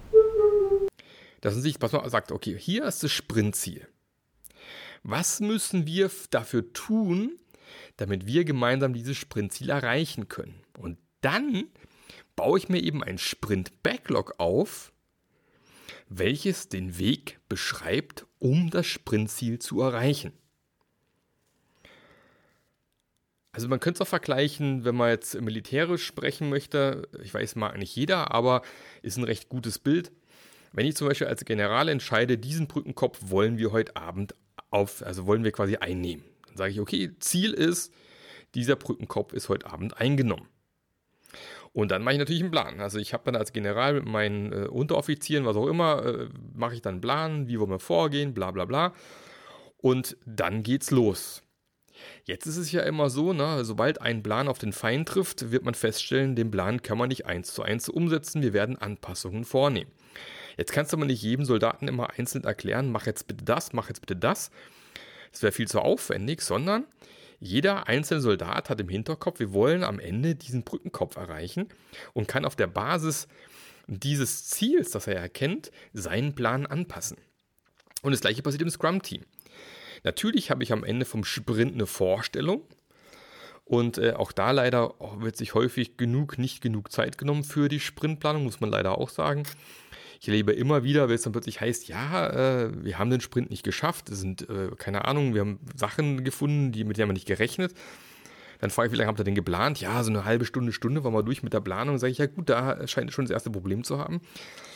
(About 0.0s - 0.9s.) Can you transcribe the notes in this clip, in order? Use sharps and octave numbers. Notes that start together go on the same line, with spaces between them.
A4
G#4
G4